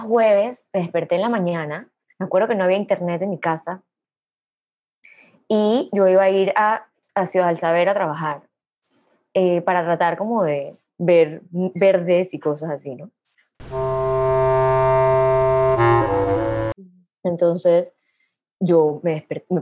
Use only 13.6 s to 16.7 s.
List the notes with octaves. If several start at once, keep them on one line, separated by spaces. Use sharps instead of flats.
C3
A#2
A2
G2
G2
A2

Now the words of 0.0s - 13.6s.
jueves me desperté en la mañana, me acuerdo que no había internet en mi casa, y yo iba a ir a, a Ciudad del Saber a trabajar eh, para tratar como de ver verdes y cosas así, ¿no?